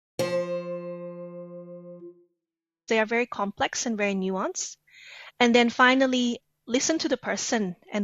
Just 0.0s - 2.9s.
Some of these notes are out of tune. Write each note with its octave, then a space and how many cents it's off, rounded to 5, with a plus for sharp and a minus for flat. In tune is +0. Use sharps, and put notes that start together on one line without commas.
F3 +0 C5 +20